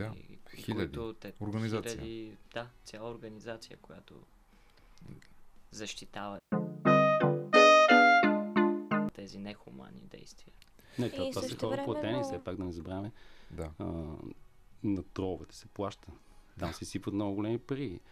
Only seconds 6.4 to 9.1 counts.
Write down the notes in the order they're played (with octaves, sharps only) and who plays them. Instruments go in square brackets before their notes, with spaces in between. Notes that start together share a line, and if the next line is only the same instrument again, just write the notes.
[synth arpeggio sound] D3 F3 G#3
[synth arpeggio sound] D3 G3 C4 F4 B4 [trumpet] D#5
[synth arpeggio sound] D3 G3 C4 F4 B4
[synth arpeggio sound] B3 D4 G#4 B4 D5 [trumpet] D#5
[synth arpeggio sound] B3 D4 G#4 B4 D5 [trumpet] F5
[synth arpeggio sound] G#3 D4 F4
G#3 D4 F4
D#3 G#3 D4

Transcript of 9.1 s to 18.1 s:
тези нехуманни действия. Не, това, това са хора платени, все пак да не забравяме. Да. А, на троловете се плаща. Там се сипват много големи пари.